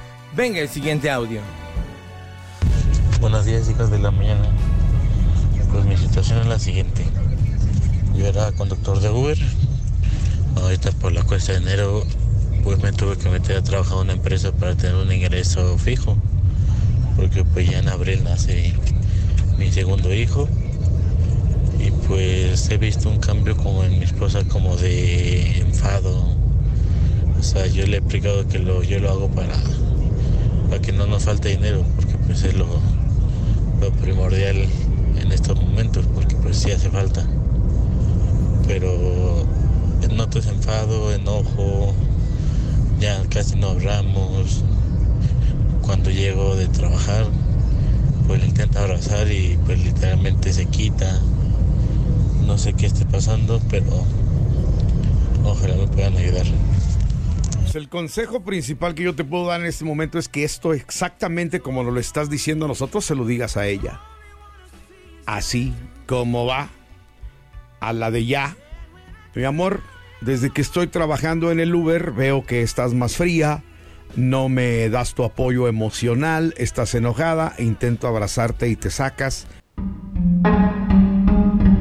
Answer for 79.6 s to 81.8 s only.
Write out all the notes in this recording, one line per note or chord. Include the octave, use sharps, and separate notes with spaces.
G3
F3
G#3
G3
G3
G#3
G#3
G3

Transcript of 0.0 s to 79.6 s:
venga el siguiente audio. Buenos días, hijos de la mañana. Es la siguiente. Yo era conductor de Uber. Ahorita por la cuesta de enero, pues me tuve que meter a trabajar en una empresa para tener un ingreso fijo. Porque pues ya en abril nace mi segundo hijo. Y pues he visto un cambio como en mi esposa, como de enfado. O sea, yo le he explicado que lo, yo lo hago para, para que no nos falte dinero, porque pues es lo, lo primordial en estos momentos, porque pues sí hace falta. Pero noto ese enfado, enojo, ya casi no hablamos. Cuando llego de trabajar, pues le intento abrazar y pues literalmente se quita. No sé qué esté pasando, pero ojalá me puedan ayudar. Pues el consejo principal que yo te puedo dar en este momento es que esto exactamente como lo estás diciendo a nosotros, se lo digas a ella. Así como va a la de ya. Mi amor, desde que estoy trabajando en el Uber veo que estás más fría, no me das tu apoyo emocional, estás enojada, intento abrazarte y te sacas.